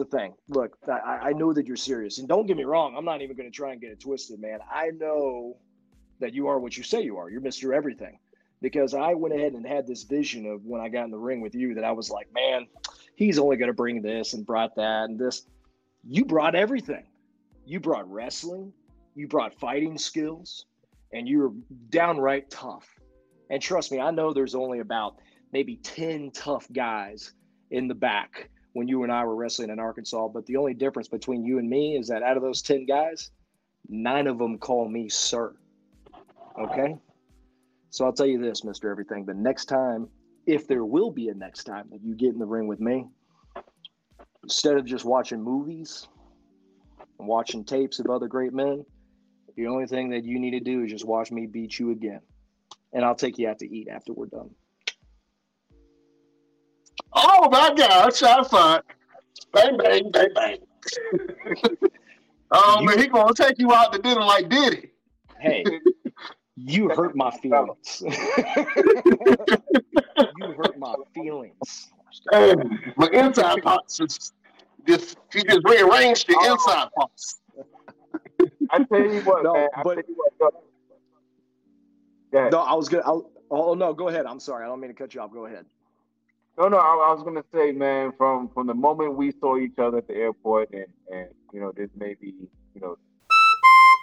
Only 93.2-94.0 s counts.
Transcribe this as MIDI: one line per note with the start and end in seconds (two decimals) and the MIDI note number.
93.31 93.52 88
93.64 93.93 84